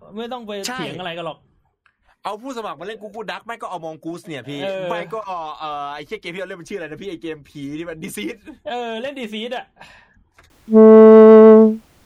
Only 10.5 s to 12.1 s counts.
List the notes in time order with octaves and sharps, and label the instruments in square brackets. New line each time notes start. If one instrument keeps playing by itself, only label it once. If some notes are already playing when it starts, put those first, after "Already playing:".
[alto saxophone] A3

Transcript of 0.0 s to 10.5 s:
ไม่ต้องไปใช่เถียงอะไรกันหรอกเอาผู้สมัครมาเล่นกูกูดักไม่ก็เอามองกูสเนี่ยพี่เออไม่ก็เอาเอ่อไอ้เชี่ยเกมที่เราเล่นมันชื่ออะไรนะพี่ไอ้เกมผีที่มันดิซิสเออเล่นดีซีดอะ